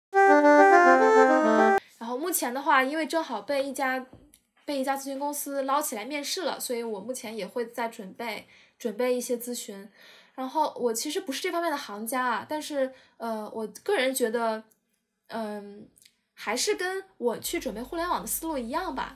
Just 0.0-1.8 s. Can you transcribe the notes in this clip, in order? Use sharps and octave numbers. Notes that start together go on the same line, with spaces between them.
G4
D4
D4
G4
F4
C4
A4
C4
D#4
A3
G4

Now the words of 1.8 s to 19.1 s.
然后目前的话，因为正好被一家被一家咨询公司捞起来面试了，所以我目前也会在准备准备一些咨询。然后我其实不是这方面的行家啊，但是呃，我个人觉得，嗯，还是跟我去准备互联网的思路一样吧。